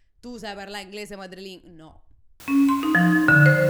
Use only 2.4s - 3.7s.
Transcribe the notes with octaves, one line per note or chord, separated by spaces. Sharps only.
C#4
C6
D#4
F3
D3
C5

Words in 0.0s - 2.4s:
tu sai parlare inglese madrelingua. No,